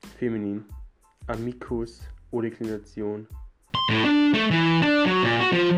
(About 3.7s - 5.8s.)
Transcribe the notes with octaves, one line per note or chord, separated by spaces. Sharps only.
C6
A2
D4
A3
E3
D4
F#3
A#2
F#4
F3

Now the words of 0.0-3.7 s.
feminin, Amicus, O-Deklination,